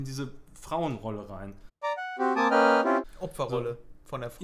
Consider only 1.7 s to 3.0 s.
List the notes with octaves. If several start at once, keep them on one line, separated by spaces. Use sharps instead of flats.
D5 A#5 D6
F#5
C4 F#4 G4
A#3 C4 G#5 A5 D6 D#6
A#3 C#4 B4 D#5 G5 F6
C4 C#4 E4 F4 G4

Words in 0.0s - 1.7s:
diese Frauenrolle rein.